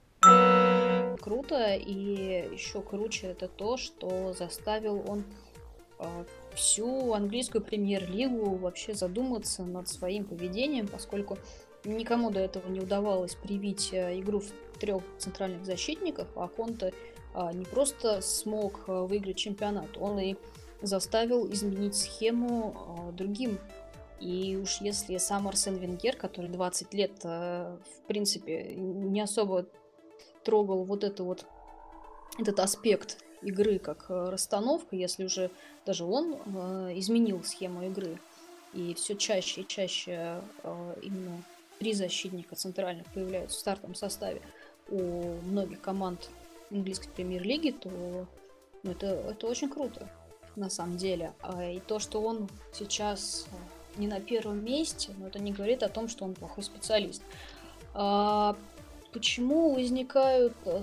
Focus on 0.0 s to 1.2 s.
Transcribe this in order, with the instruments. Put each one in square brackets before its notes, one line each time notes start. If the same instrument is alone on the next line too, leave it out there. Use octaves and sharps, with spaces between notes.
[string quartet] F#3 A#3 B3 [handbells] E6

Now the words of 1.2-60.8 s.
круто. И еще круче это то, что заставил он всю английскую премьер-лигу вообще задуматься над своим поведением, поскольку никому до этого не удавалось привить игру в трех центральных защитников, а Конте не просто смог выиграть чемпионат, он и заставил изменить схему э, другим. И уж если сам Арсен Венгер, который 20 лет, э, в принципе, не особо трогал вот это вот этот аспект игры как э, расстановка, если уже даже он изменил схему игры, и все чаще и чаще именно три защитника центральных появляются в стартовом составе у многих команд английской премьер-лиги, то ну, это, это очень круто на самом деле. А, и то, что он сейчас э, не на первом месте, но это не говорит о том, что он плохой специалист. А, почему возникают э,